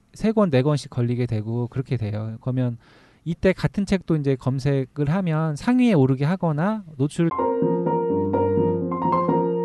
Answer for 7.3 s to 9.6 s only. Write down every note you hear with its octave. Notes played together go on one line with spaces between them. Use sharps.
C6
C4 A#4 A#5
F3
F3 A#4 A#5
G2
G2 A#4 A#5
F3
C4
C6
F3 A#5
C5 C6
F3 A#4 A#5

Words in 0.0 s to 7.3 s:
세권네 권씩 걸리게 되고 그렇게 돼요. 그러면 이때 같은 책도 이제 검색을 하면 상위에 오르게 하거나 노출을